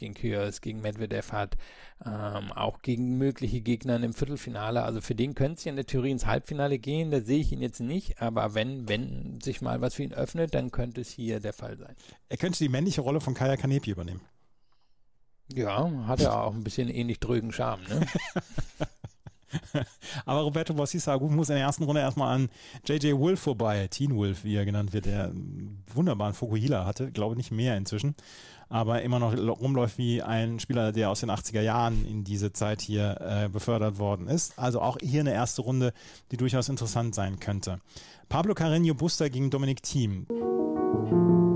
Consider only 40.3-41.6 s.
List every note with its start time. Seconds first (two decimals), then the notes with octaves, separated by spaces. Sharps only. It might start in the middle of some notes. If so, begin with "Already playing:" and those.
Already playing: A#3
40.41 F#4
40.59 D#4
40.76 F#4
40.93 A2
41.12 F3
41.29 F3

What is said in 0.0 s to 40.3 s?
gegen Kyrgios, gegen Medvedev hat, ähm, auch gegen mögliche Gegner im Viertelfinale. Also für den könnte es ja in der Theorie ins Halbfinale gehen, da sehe ich ihn jetzt nicht, aber wenn, wenn sich mal was für ihn öffnet, dann könnte es hier der Fall sein. Er könnte die männliche Rolle von Kaya Kanepi übernehmen. Ja, hat er auch ein bisschen ähnlich drögen Charme, ne? Aber Roberto Bautista Agut muss in der ersten Runde erstmal an JJ Wolf vorbei, Teen Wolf, wie er genannt wird, der wunderbaren Fukuhila hatte, glaube nicht mehr inzwischen, aber immer noch rumläuft wie ein Spieler, der aus den 80er Jahren in diese Zeit hier äh, befördert worden ist. Also auch hier eine erste Runde, die durchaus interessant sein könnte. Pablo Carreño Buster gegen Dominic Thiem.